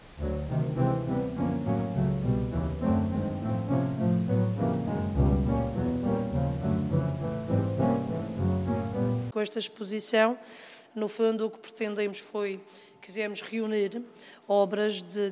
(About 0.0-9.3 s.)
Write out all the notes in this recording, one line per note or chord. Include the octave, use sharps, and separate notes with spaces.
D2 D3 F#3
D2 C3 D#3
C3 E3 G#3 C4
C3 E3 G3 B3
F#2 D3 F3 A#3 C#4
A2 F#3 A#3 C#4
C#2 C#3 F#3 A3
C2 B2 G3
D#2 C#3 E3
F#2 D3 F#3 A3 C4
G2 D#3 G#3 C4
A2 F3 A3 C4
C3 F3 A#3 C#4
A2 F3 A3
A2 F#3 B3
F2 C#3 E3 G3 A#3
F#2 D#3 G#3
C#2 B2 G3
A#2 G3 A#3 C#4
E2 B2 F#3 B3
A#2 G3 A#3 C#4
D#2 C#3 F3
F#2 D3 F#3 A3
F2 C#3 E3
A2 E3 A3
G#2 E3 G3 C4
C3 E3 G3 A#3 C#4
G#2 E3 A3
F#2 C#3 F#3
A2 F#3 A#3 C#4
A#2 G3 B3